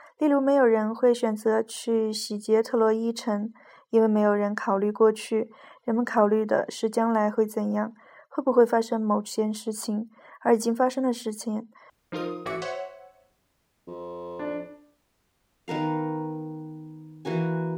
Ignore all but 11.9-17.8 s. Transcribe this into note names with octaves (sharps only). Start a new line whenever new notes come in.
F3 D#4 F4 A#4 D#6
A1 E3 F#4 E5 D6 C#7
C5 C#5 E5 F#5
F2
D4
D#3 B3 A#4 F5
E3 A#3 F#4 G#5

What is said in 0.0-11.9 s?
例如没有人会选择去洗劫特洛伊城。因为没有人考虑过去，人们考虑的是将来会怎样，会不会发生某件事情，而已经发生的事情，